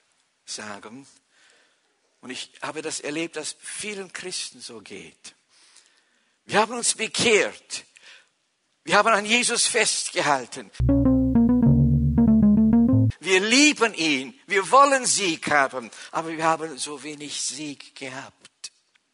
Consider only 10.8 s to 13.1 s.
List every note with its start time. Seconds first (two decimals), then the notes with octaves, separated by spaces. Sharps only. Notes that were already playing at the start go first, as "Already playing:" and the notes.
Already playing: C2 B2
10.89 C#4
11.05 C4
11.35 A#3
11.49 B3
11.62 D2 C#3 A#3
12.18 A#3
12.28 A3
12.42 G#3
12.57 A3
12.73 A#3
12.88 A2 C4